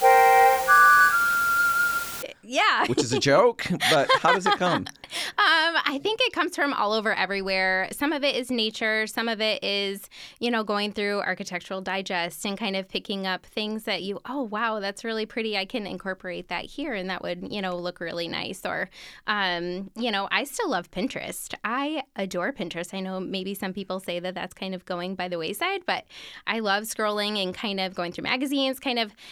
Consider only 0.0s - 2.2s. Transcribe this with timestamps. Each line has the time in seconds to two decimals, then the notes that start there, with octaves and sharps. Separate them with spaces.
0.01 A#4 C5 G5
0.67 D6 F#6 G#6
1.10 F6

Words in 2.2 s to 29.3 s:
yeah. which is a joke. But how does it come? Um, I think it comes from all over everywhere. Some of it is nature. Some of it is, you know, going through Architectural Digest and kind of picking up things that you, oh, wow, that's really pretty. I can incorporate that here and that would, you know, look really nice. Or, um, you know, I still love Pinterest. I adore Pinterest. I know maybe some people say that that's kind of going by the wayside, but I love scrolling and kind of going through magazines, kind of